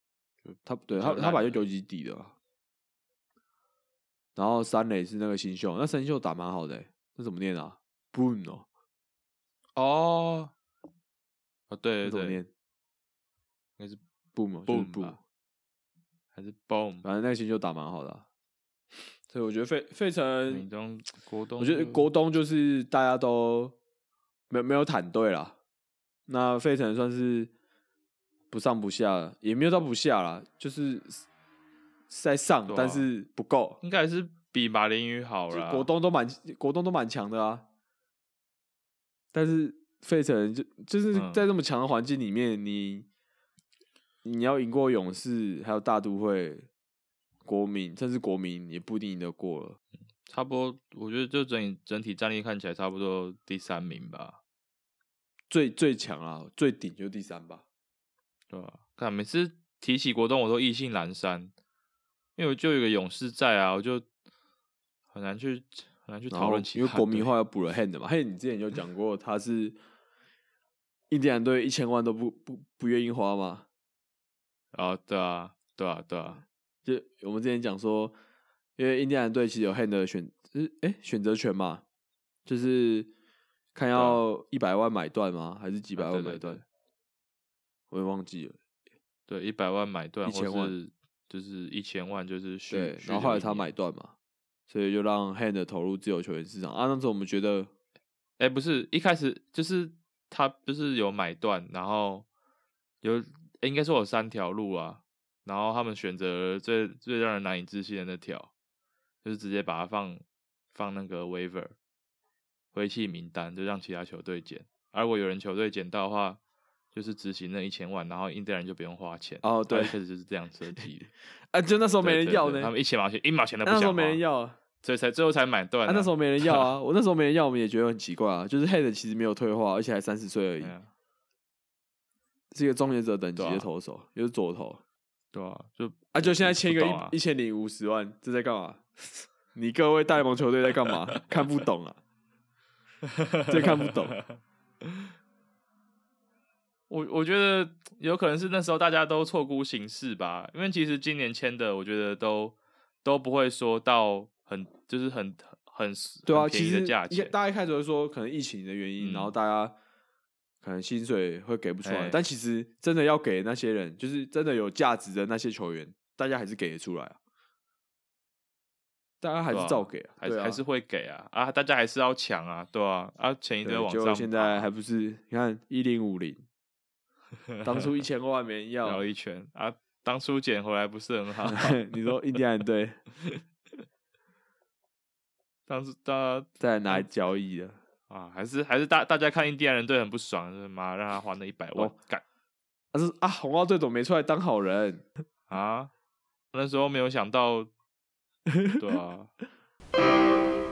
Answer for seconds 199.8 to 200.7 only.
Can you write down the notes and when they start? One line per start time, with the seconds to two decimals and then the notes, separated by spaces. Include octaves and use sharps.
199.94 C5
199.98 E4
200.02 G4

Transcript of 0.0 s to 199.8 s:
他对他他本来就游击底的啊，然后三垒是那个新秀，那新秀打蛮好的、欸，那怎么念啊？Boom 哦，哦，哦，对对对，怎么念应该是？Boom Boom 还是 Boom？反正那个新秀打蛮好的啊、所以我觉得费费城，国东，我觉得国东就是大家都没有没有坦队啦，那费城算是不上不下，也没有到不下啦，就是是在上，啊但是不够。应该还是比马林鱼好就啦。国东都蛮国东都蛮强的啊，但是费城就就是嗯在这么强的环境里面，你你要赢过勇士，还有大都会、国民，甚至国民也不一定赢得过了。差不多，我觉得就整整体战力看起来差不多第三名吧，最最强啊，最顶就第三吧。对吧？看每次提起国东，我都意兴阑珊，因为我就有个勇士在啊，我就很难去 很很难去讨论其他因为国民队化要补了 Hand 嘛，Hand 你之前有讲过他是 印第安队一千万都不不不愿意花吗，啊，对啊，对啊，对啊，就我们之前讲说，因为印第安队其实有 Hand 的选，就是哎选择权嘛，就是看要一百万买断吗？还是几百万买断？对我也忘记了。对，一百万买断，1000或万是 就是一千万，就是续对，然后后来他买断嘛，所以就让 Hand 投入自由球员市场啊。那时候我们觉得，哎、不是，一开始就是他就是有买断，然后有、诶应该说有三条路啊，然后他们选择了最最让人难以置信的那条，就是直接把它放 放那个 waiver 回弃名单，就让其他球队捡。而如果有人球队捡到的话，就是执行那一千万，然后印第安人就不用花钱。哦对确实就是这样设计的，啊，就那时候没人要呢，他们一千毛钱一毛钱都不那时候想，没人要啊。所以才最后才买断、啊，那时候没人要啊， 我那时候没人要，我们也觉得很奇怪啊。就是 Head 其实没有退化，而且还三十岁而已 是一个终结者等级的投手，又是左投对啊，就啊，就现在签一个一一千零五十万，这在干嘛？你各位大联盟球队在干嘛？看不懂啊，这看不懂。我我觉得有可能是那时候大家都错估形势吧，因为其实今年签的，我觉得都都不会说到很就是很很对啊，其实的价钱，大家一开始会说可能疫情的原因，嗯然后大家可能薪水会给不出来，哎。但其实真的要给那些人，就是真的有价值的那些球员，大家还是给得出来啊。大家还是照给啊，啊还是还是会给啊啊，大家还是要抢啊，对啊啊，前一堆对往上现在还不是你看一零五零，当初一千万没人要。绕，一圈。啊，当初捡回来不是很好，你说印第安队。当时大家再来拿来交易的，啊，还是还是大大家看印第安人队很不爽，就是妈让他还了一百万哦。干。但是啊，红袜队怎么没出来当好人？啊！那时候没有想到，对啊，